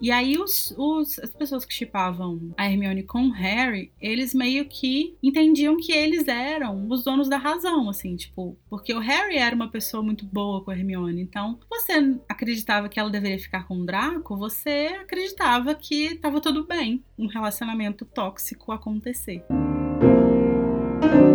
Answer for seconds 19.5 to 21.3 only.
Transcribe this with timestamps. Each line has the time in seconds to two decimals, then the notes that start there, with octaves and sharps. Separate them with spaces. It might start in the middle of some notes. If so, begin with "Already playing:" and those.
Already playing: D#2 D3 C4 D4
20.01 C2 C3 F3 A#3 C4
21.02 D#4
21.12 D#3 F#3 C4 D4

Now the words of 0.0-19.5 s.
E aí os, os, as pessoas que chipavam a Hermione com o Harry, eles meio que entendiam que eles eram os donos da razão, assim, tipo, porque o Harry era uma pessoa muito boa com a Hermione. Então, você acreditava que ela deveria ficar com o Draco, você acreditava que tava tudo bem um relacionamento tóxico acontecer.